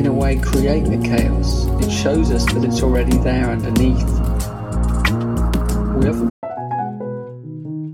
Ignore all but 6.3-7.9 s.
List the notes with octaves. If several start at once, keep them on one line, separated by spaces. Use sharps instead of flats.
E5
F#5
B2 G#5
G#5
G#3 F#5
B2 B4
B2
D#3
D#3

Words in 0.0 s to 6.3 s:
a way create the chaos, it shows us that it's already there underneath. We often